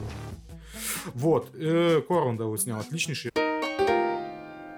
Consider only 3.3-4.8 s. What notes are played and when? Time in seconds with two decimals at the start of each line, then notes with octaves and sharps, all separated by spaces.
3.36 D#4 A#4
3.62 C#5 G5 C#6
3.79 G4
3.87 F4 A#4